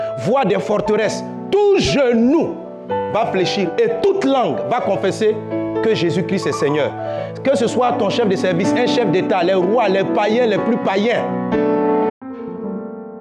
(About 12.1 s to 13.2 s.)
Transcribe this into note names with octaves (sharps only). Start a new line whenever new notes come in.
C4
A#3
A3
F3
A3
G3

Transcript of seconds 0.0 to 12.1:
voit des forteresses. Tout genou va fléchir et toute langue va confesser que Jésus-Christ est Seigneur. Que ce soit ton chef de service, un chef d'État, les rois, les païens, les plus païens,